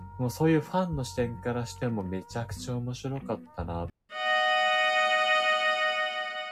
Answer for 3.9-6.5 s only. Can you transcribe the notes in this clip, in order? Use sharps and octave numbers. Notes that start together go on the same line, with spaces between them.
D#5 F#5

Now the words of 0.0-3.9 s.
もうそういうファンの視点からしてもめちゃくちゃ面白かったなっ。